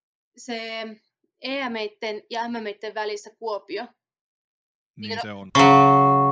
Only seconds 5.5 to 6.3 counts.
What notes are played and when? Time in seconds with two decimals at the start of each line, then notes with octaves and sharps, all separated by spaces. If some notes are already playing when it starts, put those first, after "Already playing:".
5.55 C#3 F#3 C#6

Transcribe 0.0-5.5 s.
se em ja mm välissä Kuopio, Niin, Niin, se on.